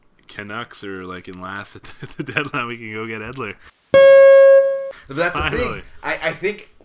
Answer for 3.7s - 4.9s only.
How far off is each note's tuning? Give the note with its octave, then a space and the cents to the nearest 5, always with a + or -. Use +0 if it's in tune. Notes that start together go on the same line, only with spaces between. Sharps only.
C#5 -30